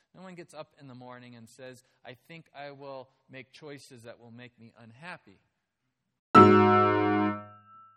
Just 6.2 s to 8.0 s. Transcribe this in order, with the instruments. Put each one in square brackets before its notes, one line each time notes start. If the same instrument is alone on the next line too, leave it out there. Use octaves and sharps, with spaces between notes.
[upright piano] G#2 F#3 E6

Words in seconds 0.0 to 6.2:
No one gets up in the morning and says, I think I will make choices that will make me unhappy.